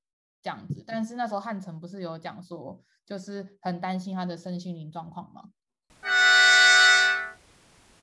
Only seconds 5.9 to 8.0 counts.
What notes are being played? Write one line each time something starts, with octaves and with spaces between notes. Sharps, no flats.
A3 G4 E5 F#5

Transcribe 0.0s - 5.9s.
这样子。但是那时候汉城不是有讲说，就是很担心他的身心灵状况吗？